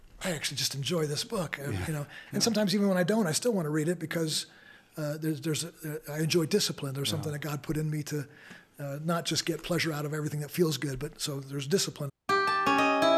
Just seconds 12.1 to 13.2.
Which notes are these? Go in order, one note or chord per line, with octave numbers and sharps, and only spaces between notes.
G4
A5
C#4
D#5
E4